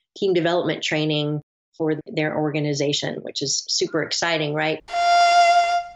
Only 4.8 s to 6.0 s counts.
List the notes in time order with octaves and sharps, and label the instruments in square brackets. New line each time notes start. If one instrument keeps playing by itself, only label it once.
[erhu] F5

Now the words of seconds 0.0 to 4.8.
team development training for their organization, which is super exciting, right?